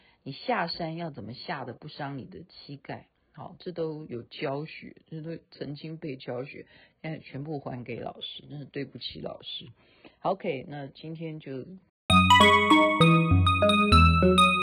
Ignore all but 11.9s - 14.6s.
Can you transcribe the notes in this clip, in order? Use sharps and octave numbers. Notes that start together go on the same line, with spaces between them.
F#2 D#6
B5
G#3 C#6
D#4 C#6
E3 D#6
F#2
D#6
G#3
D#6
E2 E6
F#3
D#6